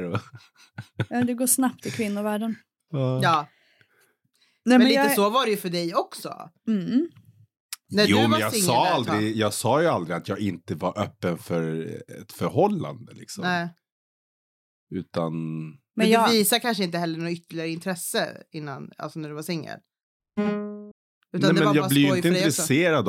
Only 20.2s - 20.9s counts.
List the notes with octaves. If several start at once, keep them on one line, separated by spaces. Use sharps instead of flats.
G#3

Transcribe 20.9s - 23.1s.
Nej, men jag blir ju inte intresserad